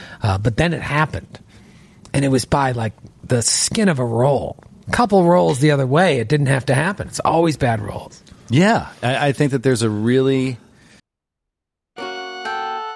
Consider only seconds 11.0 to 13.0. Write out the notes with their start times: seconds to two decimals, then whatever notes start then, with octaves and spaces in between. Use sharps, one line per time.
11.98 A#3 C#4 F#4 F#5
12.45 A4 G5